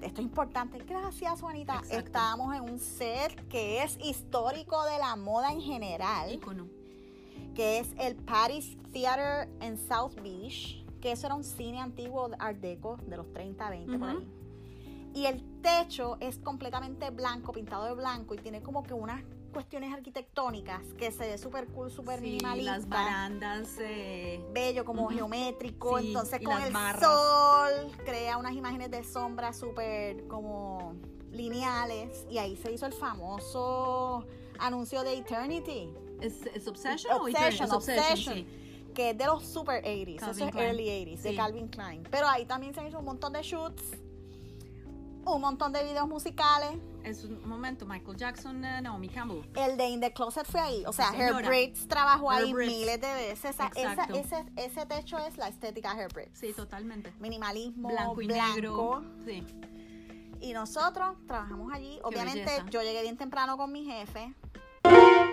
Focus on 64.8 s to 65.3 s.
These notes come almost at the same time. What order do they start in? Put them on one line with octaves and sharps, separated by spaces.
F4 F#4 A#4